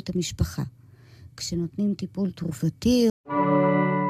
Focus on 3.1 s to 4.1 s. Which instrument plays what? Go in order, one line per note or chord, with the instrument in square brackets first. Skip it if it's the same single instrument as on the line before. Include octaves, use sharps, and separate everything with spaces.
[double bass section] D3 F#3 [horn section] D4 B5